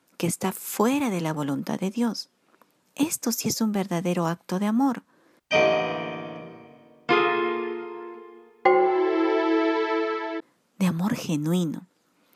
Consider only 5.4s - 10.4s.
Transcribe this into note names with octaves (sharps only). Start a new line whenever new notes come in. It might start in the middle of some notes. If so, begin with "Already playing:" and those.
A1 D3 A#3 D#5 G5
A#3 F4 G#4 A4
E4 F#4 A4 C5 G5